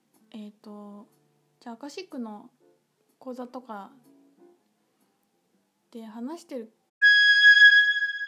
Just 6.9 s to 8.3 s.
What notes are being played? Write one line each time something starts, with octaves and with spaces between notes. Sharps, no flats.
G#6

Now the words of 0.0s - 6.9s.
えっ、ー、とじゃあアカシックの講座とかで話してる